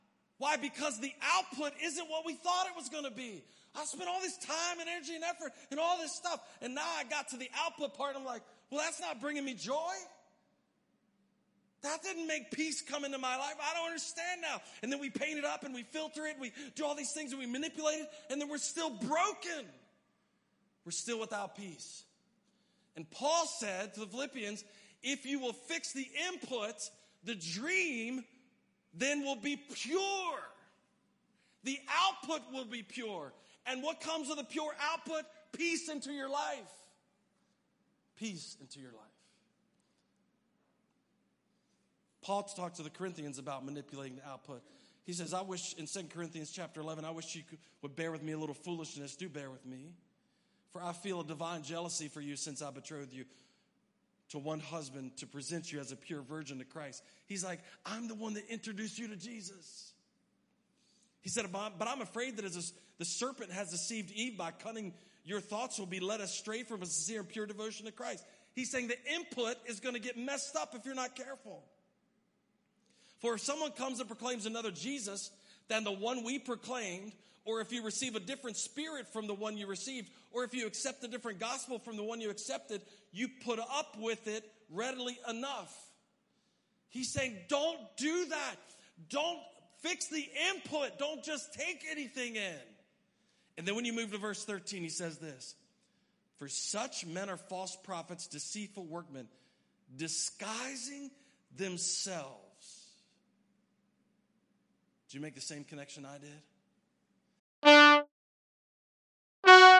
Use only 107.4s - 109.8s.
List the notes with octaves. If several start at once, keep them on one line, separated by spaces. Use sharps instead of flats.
D4
F#4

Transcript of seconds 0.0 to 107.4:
Why? Because the output isn't what we thought it was going to be. I spent all this time and energy and effort and all this stuff. And now I got to the output part. I'm like, well, that's not bringing me joy. That didn't make peace come into my life. I don't understand now. And then we paint it up and we filter it, we do all these things and we manipulate it, and then we're still broken. We're still without peace. And Paul said to the Philippians, if you will fix the input, the dream then will be pure. The output will be pure. And what comes with a pure output? Peace into your life. Peace into your life. Paul talked to the Corinthians about manipulating the output. He says, I wish, in 2 Corinthians chapter 11, I wish you could, would bear with me a little foolishness. Do bear with me. For I feel a divine jealousy for you since I betrothed you to one husband to present you as a pure virgin to Christ. He's like, I'm the one that introduced you to Jesus. He said, but I'm afraid that as the serpent has deceived Eve by cunning, your thoughts will be led astray from a sincere and pure devotion to Christ. He's saying the input is going to get messed up if you're not careful. For if someone comes and proclaims another Jesus than the one we proclaimed, or if you receive a different spirit from the one you received, or if you accept a different gospel from the one you accepted, you put up with it readily enough. He's saying, don't do that. Don't fix the input. Don't just take anything in. And then when you move to verse 13, he says this For such men are false prophets, deceitful workmen, disguising themselves did you make the same connection I did?